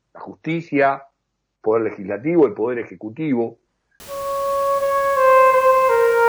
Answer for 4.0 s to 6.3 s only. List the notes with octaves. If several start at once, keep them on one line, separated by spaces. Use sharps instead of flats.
C#5
C#5
C5
C5
A#4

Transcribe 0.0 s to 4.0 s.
la justicia, poder legislativo, el poder ejecutivo